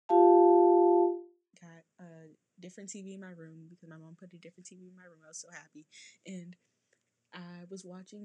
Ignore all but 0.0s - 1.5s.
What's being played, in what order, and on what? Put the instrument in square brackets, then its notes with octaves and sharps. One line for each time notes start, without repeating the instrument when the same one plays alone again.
[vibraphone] F4 G4 F5 A5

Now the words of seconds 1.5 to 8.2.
got a different TV in my room because my mom put a different TV in my room. I was so happy. And I was watching